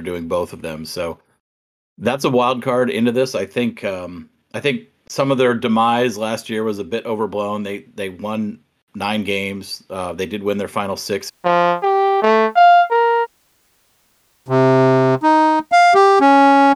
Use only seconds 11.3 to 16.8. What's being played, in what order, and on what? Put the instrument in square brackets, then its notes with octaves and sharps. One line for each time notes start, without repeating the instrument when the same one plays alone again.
[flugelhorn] F3
G4
A3
F5
A#4
[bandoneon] C3
D#4
F5
G4
C#4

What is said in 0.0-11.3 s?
doing both of them. So that's a wild card into this. I think um, I think some of their demise last year was a bit overblown. They they won nine games. Uh, they did win their final six,